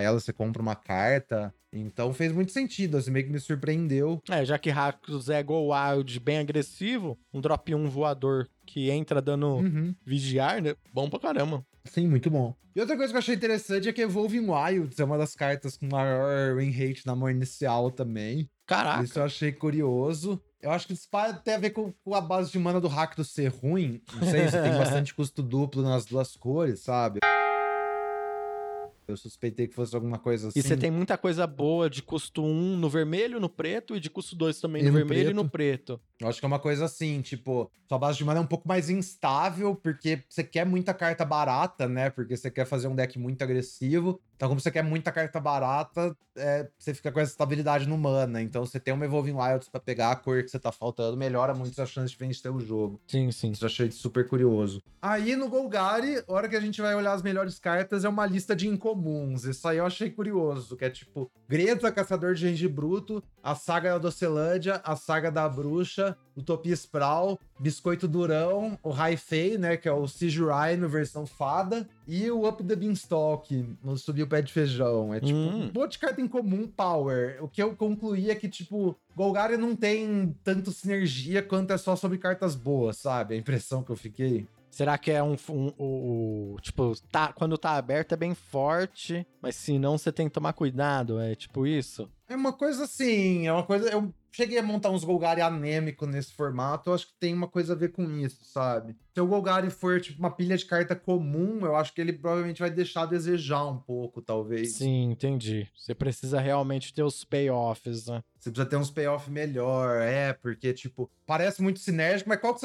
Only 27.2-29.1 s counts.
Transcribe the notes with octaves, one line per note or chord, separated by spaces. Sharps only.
G#4 F5 G5 G6 A#6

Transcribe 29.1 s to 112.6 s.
Eu suspeitei que fosse alguma coisa assim. E você tem muita coisa boa de custo 1 no vermelho, no preto, e de custo 2 também E no no vermelho e preto. no preto. Eu acho que é uma coisa assim, tipo, sua base de mana é um pouco mais instável, porque você quer muita carta barata, né? Porque você quer fazer um deck muito agressivo. Então, como você quer muita carta barata, é, você fica com essa estabilidade no mana. Então, você tem uma Evolving Wilds pra pegar a cor que você tá faltando, melhora muito a chance de vencer o jogo. Sim, sim. Isso eu achei super curioso. Aí no Golgari, a hora que a gente vai olhar as melhores cartas, é uma lista de incomuns. Isso aí eu achei curioso, que é tipo Greta, Caçador de Genji Bruto, a Saga da Docelândia, a Saga da Bruxa, Utopia Sprawl, Biscoito Durão, o Haifei, né, que é o Sijurai no versão fada, e o Up the Beanstalk, no Subir o Pé de Feijão. É tipo Hum. um monte de carta em comum, Power. O que eu concluí é que, tipo, Golgari não tem tanto sinergia quanto é só sobre cartas boas, sabe? A impressão que eu fiquei. Será que é um, um- o, o- tipo, tá, quando tá aberto é bem forte, mas se não você tem que tomar cuidado, é tipo isso? É uma coisa assim, é uma coisa. Eu cheguei a montar uns Golgari anêmico nesse formato, eu acho que tem uma coisa a ver com isso, sabe? Se o Golgari for tipo uma pilha de carta comum, eu acho que ele provavelmente vai deixar a desejar um pouco, talvez. Sim, entendi. Você precisa realmente ter os payoffs, né? Você precisa ter uns payoff melhor, é, porque, tipo, parece muito sinérgico, mas qual que